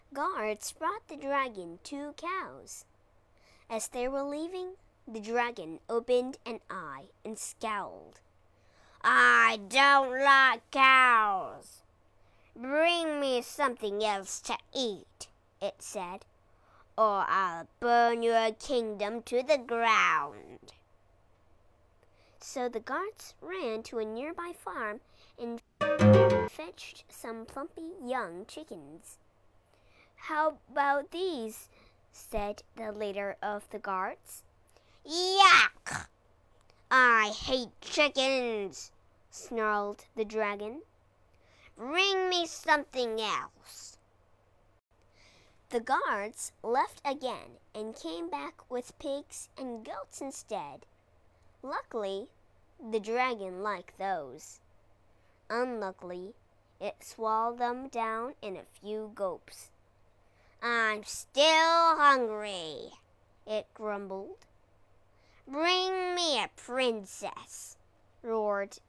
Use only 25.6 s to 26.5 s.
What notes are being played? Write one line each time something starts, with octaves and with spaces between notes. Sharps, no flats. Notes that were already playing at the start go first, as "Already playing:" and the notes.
D#4 D5
G#2 F3
G3 F#4 A#4
F2